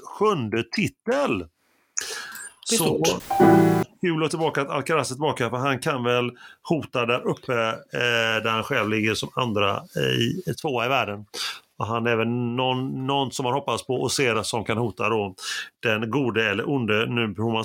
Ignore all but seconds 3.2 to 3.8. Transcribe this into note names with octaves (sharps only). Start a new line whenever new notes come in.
G5
A2 E3 G3 F#4 F#5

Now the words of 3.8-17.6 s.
kul att tillbaka att Alcaraz är tillbaka för han kan väl hota där uppe eh, där han själv ligger som andra eh, i, tvåa i världen. Och han är väl någon, någon som man hoppas på och ser som kan hota då den gode eller onde, nu hur man